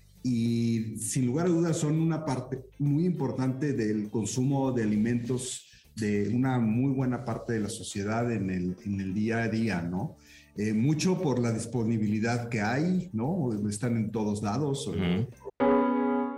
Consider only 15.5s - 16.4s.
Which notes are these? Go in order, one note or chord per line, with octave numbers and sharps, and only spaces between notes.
B3 C#4 G#4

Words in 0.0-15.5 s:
y sin lugar a dudas son una parte muy importante del consumo de alimentos de una muy buena parte de la sociedad en el, en el día a día, ¿no? Eh, mucho por la disponibilidad que hay, ¿no? Están en todos lados, eh,